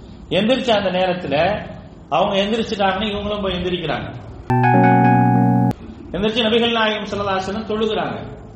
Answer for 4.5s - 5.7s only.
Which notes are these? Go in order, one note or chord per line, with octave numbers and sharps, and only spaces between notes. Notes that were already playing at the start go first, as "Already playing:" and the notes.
Already playing: B2 G5 A5
F#5 G#5
F#3 A#3 C#4
F#5 G#5
B2 F#5 G#5
F#3 A#3 C#4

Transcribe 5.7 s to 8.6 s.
எந்திரிச்சு நபிகள் நாயகம் ஸல்லல்லாஹு தொழுகிறாங்க.